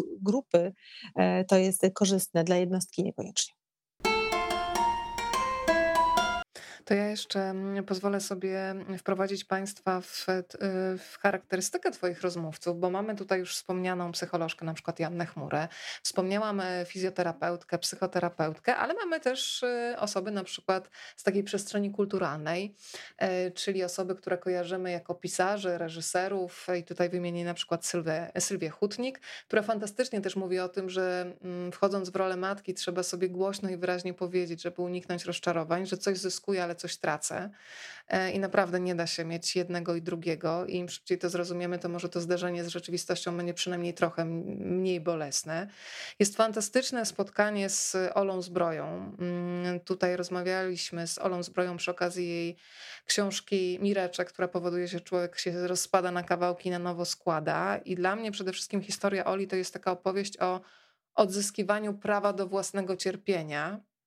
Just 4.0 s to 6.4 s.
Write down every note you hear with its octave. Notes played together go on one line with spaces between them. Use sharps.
A4
F4
F4
A#5
A#4
C5
E4
B5
F5